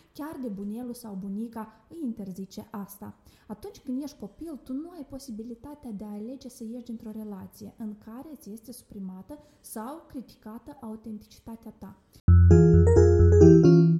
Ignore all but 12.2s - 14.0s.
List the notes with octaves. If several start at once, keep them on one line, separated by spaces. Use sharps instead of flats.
F2
E3 F4 G#4
F2
A#4
F2 F4 G#4
F2
G#4
E3 E4 G4
E3 C#4 F4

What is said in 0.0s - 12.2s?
chiar de bunelul sau bunica îi interzice asta. Atunci când ești copil, tu nu ai posibilitatea de a alege să ieși dintr-o relație în care ți este suprimată sau criticată autenticitatea ta.